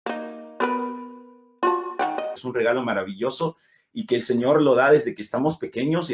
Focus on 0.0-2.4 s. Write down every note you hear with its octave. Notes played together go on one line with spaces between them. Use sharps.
A#3 D#4
B3 A#4 B4
F4 F#4 A5
D#3 F#5 G5
D#5